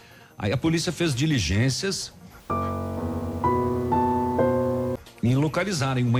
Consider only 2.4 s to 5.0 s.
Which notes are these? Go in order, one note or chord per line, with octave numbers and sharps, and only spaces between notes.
F#1 D6
E2
B2 B5
B2 A5
B2 C5